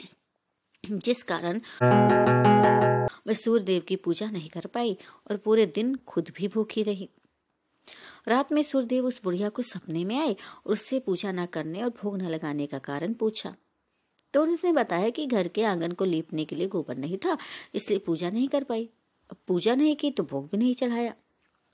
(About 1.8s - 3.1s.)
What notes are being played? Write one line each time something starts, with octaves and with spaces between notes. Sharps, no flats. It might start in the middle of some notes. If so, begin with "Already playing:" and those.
Already playing: B2 B3
G#3
B2
B2
G#3
B2
B2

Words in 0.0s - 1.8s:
जिस कारण